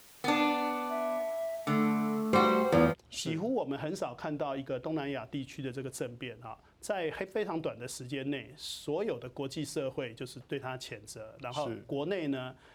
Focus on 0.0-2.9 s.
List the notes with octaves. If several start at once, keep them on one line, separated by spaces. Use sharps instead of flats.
B3 D4
E5
D3 A3
G3 F#4 C5
E2 F3 E4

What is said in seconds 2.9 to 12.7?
几乎我们很少看到一个东南亚地区的这个政变哈，在非常短的时间内，所有的国际社会就是对他谴责，然后国内呢，